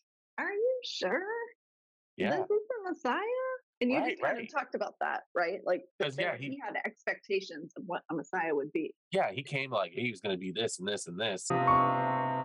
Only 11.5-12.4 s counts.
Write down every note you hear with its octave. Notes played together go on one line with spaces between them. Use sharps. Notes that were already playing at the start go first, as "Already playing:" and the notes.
Already playing: C3 F3 C4 D#6
C#6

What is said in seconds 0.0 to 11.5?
"Are you sure? Yeah. This is the Messiah?" And you Right, just kind right. of talked about that, right? Like, the 'Cause, yeah, he- he had expectations of what a Messiah would be, Yeah. He came like he was going to be this and this and this.